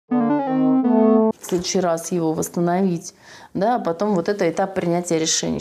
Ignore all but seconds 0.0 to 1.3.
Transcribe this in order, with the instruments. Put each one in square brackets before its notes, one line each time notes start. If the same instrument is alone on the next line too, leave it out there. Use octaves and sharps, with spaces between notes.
[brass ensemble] D3 [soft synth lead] B3
[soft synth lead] A#3
D4
C#4
[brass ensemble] D#3 [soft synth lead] C4
[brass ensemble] A3 [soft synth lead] B3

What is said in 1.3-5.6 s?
в следующий раз его восстановить. Да, потом вот это этап принятия решений.